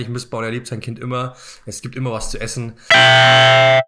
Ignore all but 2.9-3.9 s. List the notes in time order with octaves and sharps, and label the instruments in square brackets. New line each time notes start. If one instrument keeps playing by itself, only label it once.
[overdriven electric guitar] E5 G5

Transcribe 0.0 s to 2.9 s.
nicht missbauen, er liebt sein Kind immer, es gibt immer was zu essen.